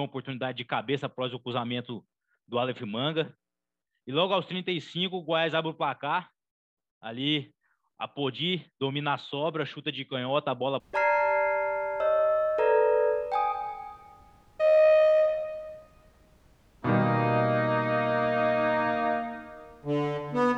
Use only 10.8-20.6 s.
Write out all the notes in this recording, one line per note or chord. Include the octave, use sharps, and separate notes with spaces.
G4 D5 A5 A#5 F6 C7
C#5 D#5 E6
A4 B4 D5 A#5
G5 G#5 D#6
D#5
B2 D#3 G3 A#3 D#4
D3
B3